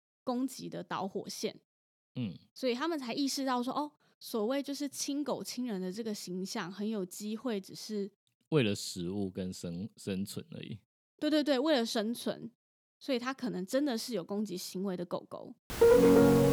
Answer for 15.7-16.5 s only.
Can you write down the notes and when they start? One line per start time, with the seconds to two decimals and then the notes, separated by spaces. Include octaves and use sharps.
15.81 A#4
15.90 C#3 F#3 A#3 C#4 B4
16.03 A#4
16.16 A#4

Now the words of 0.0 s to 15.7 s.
攻击的导火线？嗯所以他们才意识到说，哦，所谓就是亲狗亲人的这个形象，很有机会只是为了食物跟生生存而已。对对对，为了生存，所以它可能真的是有攻击行为的狗狗。